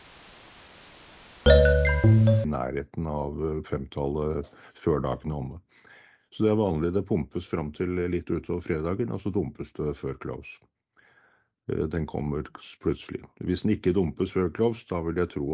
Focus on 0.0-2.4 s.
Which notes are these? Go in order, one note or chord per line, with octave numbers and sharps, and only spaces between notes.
D2 B4 C#5 D#5
F#6
B5 G6 C7
A2
C#5